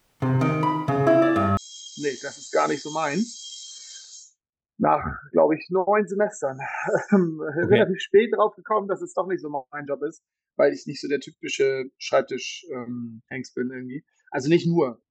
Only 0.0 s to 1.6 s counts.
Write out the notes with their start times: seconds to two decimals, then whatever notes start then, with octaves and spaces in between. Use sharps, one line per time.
0.22 C3
0.41 D#3
0.63 B5
0.88 C#3
1.07 E4
1.22 D5
1.36 G2